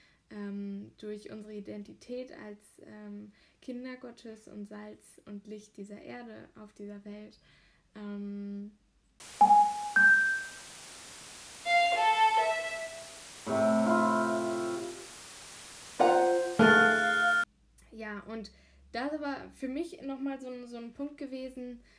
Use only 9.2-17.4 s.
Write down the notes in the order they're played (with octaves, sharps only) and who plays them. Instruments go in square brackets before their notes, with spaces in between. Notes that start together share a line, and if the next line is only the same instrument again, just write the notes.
[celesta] G#5
G6
[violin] F5
A4
E5
[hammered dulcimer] A2 C3
E4 F4
[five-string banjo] F4 F#5 A#5 [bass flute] C5
[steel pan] A3 [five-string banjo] G#4 A#4 A5 [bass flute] F5 [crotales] F6 F#6 A6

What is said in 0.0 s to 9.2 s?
ähm, durch unsere Identität als ähm, Kinder Gottes und Salz und Licht dieser Erde auf dieser Welt. Ähm,